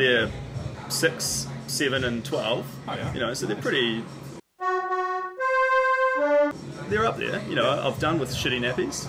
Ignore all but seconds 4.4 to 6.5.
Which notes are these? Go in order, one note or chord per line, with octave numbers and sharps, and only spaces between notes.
F#4
F#4
C5
D4